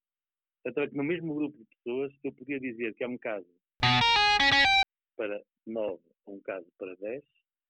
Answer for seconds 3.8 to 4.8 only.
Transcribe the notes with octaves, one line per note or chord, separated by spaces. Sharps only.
B2
A#4
G#4
C#4
C#4
G5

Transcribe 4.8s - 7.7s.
para 9 ou um caso para 10